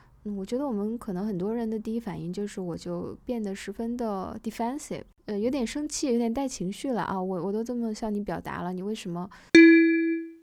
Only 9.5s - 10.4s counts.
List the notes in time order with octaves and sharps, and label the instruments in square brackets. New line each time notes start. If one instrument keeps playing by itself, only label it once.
[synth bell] E4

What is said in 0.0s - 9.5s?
嗯，我觉得我们可能很多人的第一反应就是我就变得十分的 defensive，呃，有点生气，有点带情绪了啊，我我都这么向你表达了，你为什么